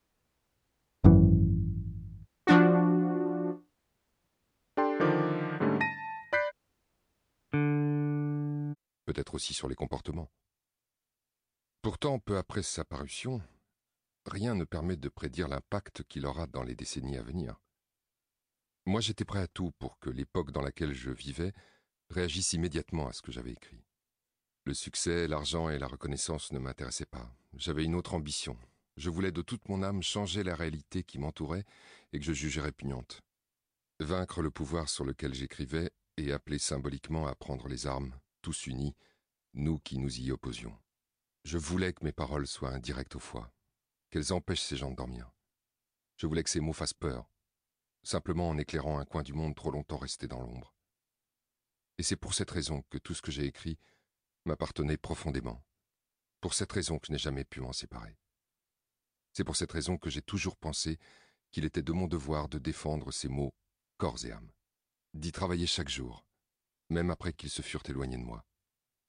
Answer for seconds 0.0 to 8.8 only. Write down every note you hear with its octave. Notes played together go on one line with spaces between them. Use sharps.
G#1 F#2 E3
F3 D4 F#4
D4 G4 A4 G5 C6
D3 D#3 F3 D6
G#2 D3 G3 A3 C#4
A5 A#6 D#7
D5 B5 F#6 G6 B6 C7
D3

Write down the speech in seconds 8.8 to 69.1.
peut-être aussi sur les comportements. Pourtant, peu après sa parution, rien ne permet de prédire l'impact qu'il aura dans les décennies à venir. Moi, j'étais prêt à tout pour que l'époque dans laquelle je vivais réagisse immédiatement à ce que j'avais écrit. Le succès, l'argent et la reconnaissance ne m'intéressaient pas. J'avais une autre ambition. Je voulais de toute mon âme changer la réalité qui m'entourait et que je jugeais répugnante. Vaincre le pouvoir sur lequel j'écrivais et appeler symboliquement à prendre les armes, tous unis, nous qui nous y opposions. Je voulais que mes paroles soient indirectes au foie, qu'elles empêchent ces gens de dormir. Je voulais que ces mots fassent peur, simplement en éclairant un coin du monde trop longtemps resté dans l'ombre. Et c'est pour cette raison que tout ce que j'ai écrit m'appartenait profondément, pour cette raison que je n'ai jamais pu m'en séparer. C'est pour cette raison que j'ai toujours pensé qu'il était de mon devoir de défendre ces mots corps et âme, d'y travailler chaque jour, même après qu'ils se furent éloignés de moi.